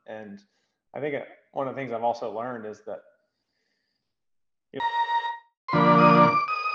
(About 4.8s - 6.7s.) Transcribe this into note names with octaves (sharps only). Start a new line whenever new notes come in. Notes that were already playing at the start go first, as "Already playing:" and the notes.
Already playing: A#5
C6
D3 F3 A#3 D4 B5
D#6
D6
D#6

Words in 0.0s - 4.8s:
and I think one of the things I've also learned is that you